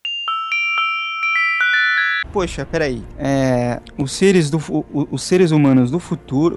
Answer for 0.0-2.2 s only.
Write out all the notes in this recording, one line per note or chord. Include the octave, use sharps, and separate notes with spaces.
F7
E6
D7
E6
D7
B6
F#6
A6
G#6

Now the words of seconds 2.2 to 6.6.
Poxa, peraí. É, os, seres do, o- os seres humanos do futuro.